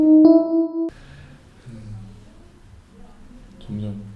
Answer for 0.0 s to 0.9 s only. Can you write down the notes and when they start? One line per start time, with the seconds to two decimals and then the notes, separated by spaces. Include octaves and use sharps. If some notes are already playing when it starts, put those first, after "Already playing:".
Already playing: D#4
0.25 E4